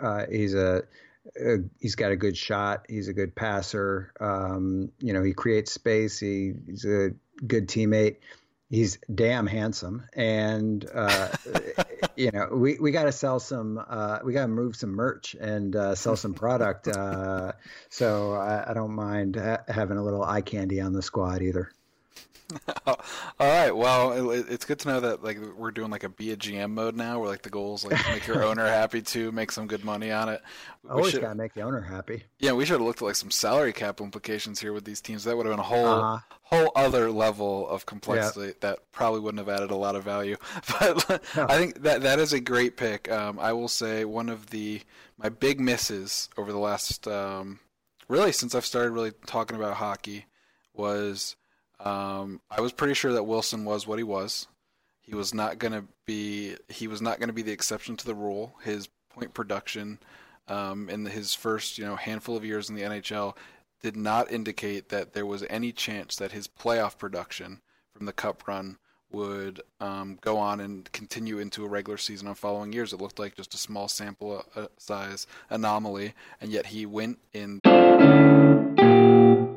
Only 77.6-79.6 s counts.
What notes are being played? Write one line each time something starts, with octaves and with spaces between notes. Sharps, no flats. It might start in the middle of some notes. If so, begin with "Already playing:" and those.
A3 C4 D4 F4
D3 A3 C#4 E4
A#2 G4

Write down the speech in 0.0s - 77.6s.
Uh, he's a, he's got a good shot. He's a good passer. Um, you know, he creates space. He, he's a good teammate he's damn handsome and uh, you know we, we got to sell some uh, we got to move some merch and uh, sell some product uh, so I, I, don't mind ha- having a little eye candy on the squad either All right. Well, it's good to know that like we're doing like a be a GM mode now, where like the goals like make your owner happy too, make some good money on it. We Always should, gotta make the owner happy. Yeah, we should have looked at like some salary cap implications here with these teams. That would have been a whole uh-huh. whole other level of complexity yep. that probably wouldn't have added a lot of value. But no. I think that that is a great pick. Um, I will say one of the my big misses over the last um, really since I've started really talking about hockey was um, I was pretty sure that Wilson was what he was. He was not going to be. He was not going to be the exception to the rule. His point production um, in his first, you know, handful of years in the NHL did not indicate that there was any chance that his playoff production from the Cup run would um, go on and continue into a regular season on following years. It looked like just a small sample uh, size anomaly, and yet he went in